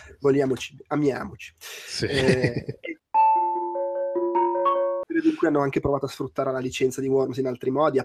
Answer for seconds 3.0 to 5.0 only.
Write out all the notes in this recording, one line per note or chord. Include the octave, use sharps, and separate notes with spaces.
C#5 A5
F4
F4
C#5
C#5
F4
F4 A#5
C#5
C#6
C#5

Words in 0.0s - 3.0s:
Vogliamoci, amiamoci. Sì. Eh,